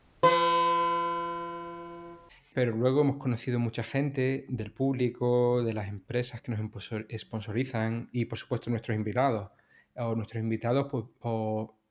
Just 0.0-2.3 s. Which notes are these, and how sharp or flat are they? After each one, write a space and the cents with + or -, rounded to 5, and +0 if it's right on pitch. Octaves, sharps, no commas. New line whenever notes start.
F3 -30 B4 +45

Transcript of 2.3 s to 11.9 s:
Pero luego hemos conocido mucha gente del público, de las empresas que nos sponsorizan y por supuesto nuestros invitados. O nuestros invitados pues, o